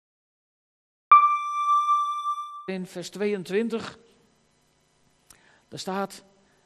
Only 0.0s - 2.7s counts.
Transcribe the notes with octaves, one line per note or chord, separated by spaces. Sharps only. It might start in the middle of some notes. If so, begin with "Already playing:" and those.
D6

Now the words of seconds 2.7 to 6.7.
in vers 22, daar staat,